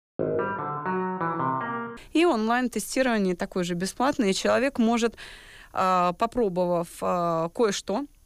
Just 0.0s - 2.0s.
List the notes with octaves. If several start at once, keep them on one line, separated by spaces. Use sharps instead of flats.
G#1
G3
D3
F#3
E3
C3
A#3